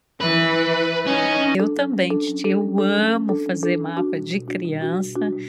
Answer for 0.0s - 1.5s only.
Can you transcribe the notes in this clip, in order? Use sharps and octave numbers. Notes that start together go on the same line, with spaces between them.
E3 B4
C#4 D#4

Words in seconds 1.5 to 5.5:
Eu também, Titi, eu amo fazer mapa de criança,